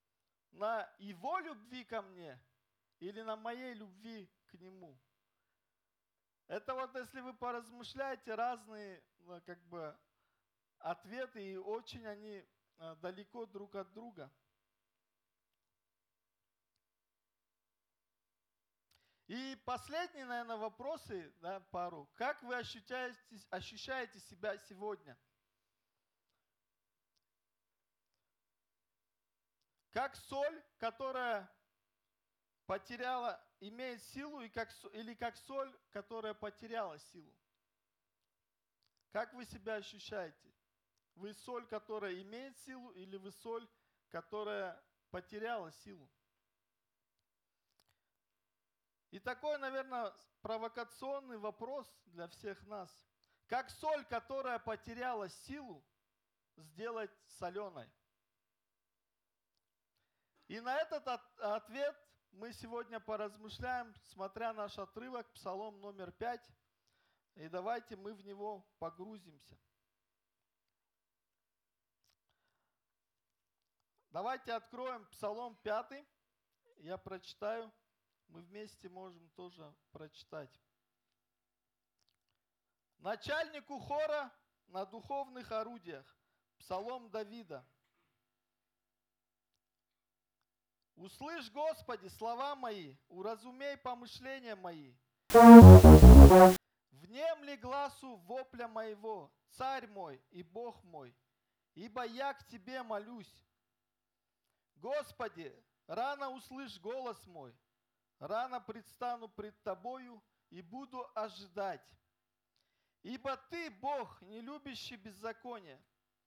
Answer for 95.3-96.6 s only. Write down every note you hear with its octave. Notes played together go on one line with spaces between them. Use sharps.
A#3
F#2
D#2
B1
C#2
F#3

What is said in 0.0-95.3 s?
На Его любви ко мне или на моей любви к Нему? Это вот если вы поразмышляете разные ну, как бы ответы, и очень они э, далеко друг от друга. И последние, наверное, вопросы, да, пару. Как вы ощущаете, ощущаете себя сегодня? Как соль, которая потеряла, имеет силу, и как, или как соль, которая потеряла силу. Как вы себя ощущаете? Вы соль, которая имеет силу, или вы соль, которая потеряла силу? И такой, наверное, провокационный вопрос для всех нас. Как соль, которая потеряла силу, сделать соленой? И на этот ответ мы сегодня поразмышляем, смотря наш отрывок, Псалом номер 5. И давайте мы в него погрузимся. Давайте откроем Псалом 5. Я прочитаю. Мы вместе можем тоже прочитать. Начальнику хора на духовных орудиях. Псалом Давида. Услышь, Господи, слова мои, уразумей помышления мои.